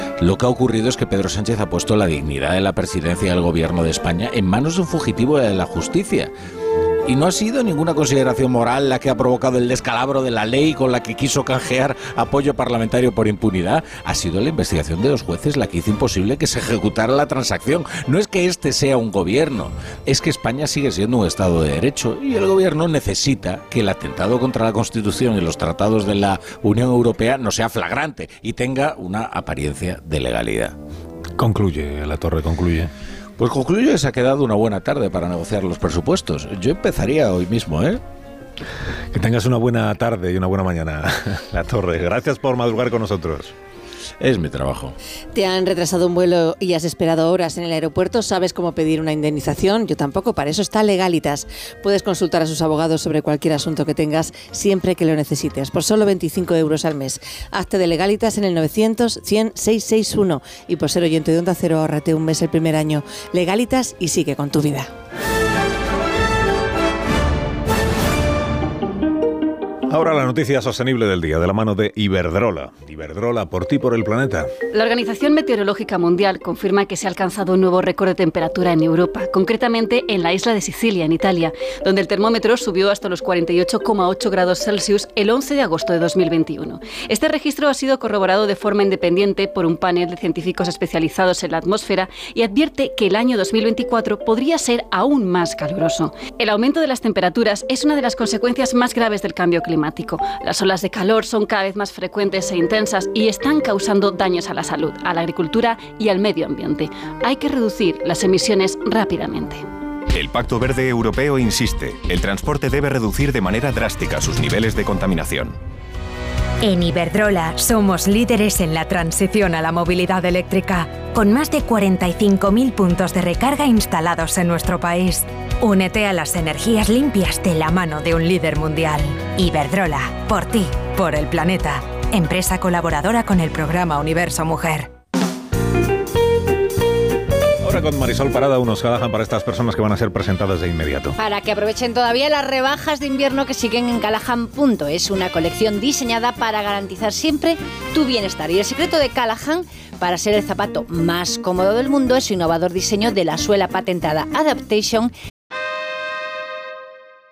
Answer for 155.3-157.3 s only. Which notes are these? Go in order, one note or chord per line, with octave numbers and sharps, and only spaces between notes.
C5 D#5